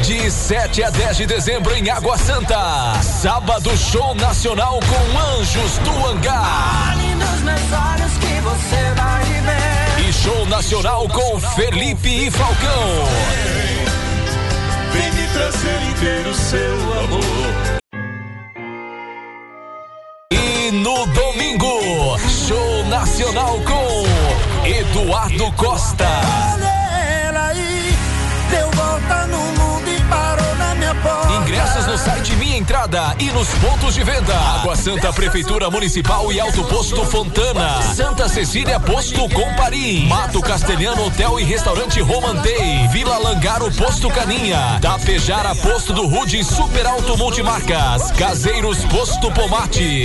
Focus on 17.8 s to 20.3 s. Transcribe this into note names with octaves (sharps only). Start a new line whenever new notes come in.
G#2 B2 G4 C#5 A5 C7
A#2 D4 F4 G#4 A#4 C5
D#5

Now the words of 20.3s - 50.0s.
E no domingo, show nacional com Eduardo Costa. Ingressos no site Minha Entrada e nos pontos de venda. Água Santa Prefeitura Municipal e Alto Posto Fontana. Santa Cecília Posto Comparim. Mato Castelhano Hotel e Restaurante Romantei. Vila Langaro Posto Caninha. Tapejara Posto do Rude Super Alto Multimarcas. Caseiros Posto Pomate.